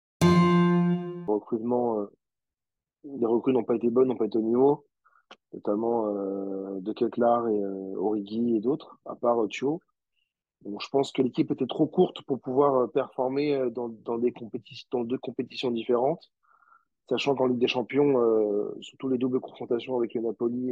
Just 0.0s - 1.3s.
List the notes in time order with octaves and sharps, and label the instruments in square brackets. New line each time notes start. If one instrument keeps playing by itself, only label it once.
[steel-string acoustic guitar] F3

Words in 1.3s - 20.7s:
recrutement, euh, les recrues n'ont pas été bonnes, n'ont pas été au niveau, notamment euh, de Keklar et euh, Origi et d'autres, à part euh, Thio. Donc, je pense que l'équipe était trop courte pour pouvoir euh, performer euh, dans, dans, des dans deux compétitions différentes, sachant qu'en Ligue des Champions, euh, surtout les doubles confrontations avec le Napoli